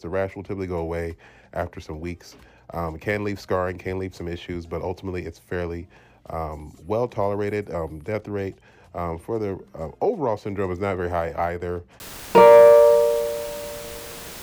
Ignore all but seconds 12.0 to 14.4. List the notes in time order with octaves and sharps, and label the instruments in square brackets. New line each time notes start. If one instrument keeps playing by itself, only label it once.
[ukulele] A#4 D5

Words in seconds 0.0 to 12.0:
The rash will typically go away after some weeks. Um, can leave scarring, can leave some issues, but ultimately, it's fairly um, well tolerated. Um, death rate um, for the uh, overall syndrome is not very high either,